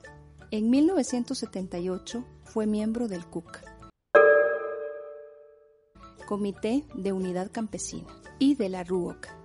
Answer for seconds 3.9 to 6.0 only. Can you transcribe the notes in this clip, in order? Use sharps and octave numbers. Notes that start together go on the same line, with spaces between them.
A4 A#4 D5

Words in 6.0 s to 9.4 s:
Comité de Unidad Campesina, y de la RUOC,